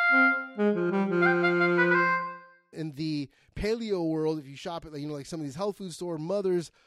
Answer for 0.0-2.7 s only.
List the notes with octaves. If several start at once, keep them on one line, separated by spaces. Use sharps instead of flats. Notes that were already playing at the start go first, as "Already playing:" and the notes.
Already playing: F5
C4
G#3
F3
G3
F3
F5
G5
F5
F5
B4
B4
C5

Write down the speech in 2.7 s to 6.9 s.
in the paleo world, if you shop at like you know like some of these health food store, Mothers,